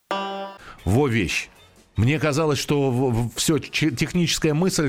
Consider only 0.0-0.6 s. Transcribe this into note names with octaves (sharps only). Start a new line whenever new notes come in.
G3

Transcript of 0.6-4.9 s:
Во вещь. Мне казалось, что все, техническая мысль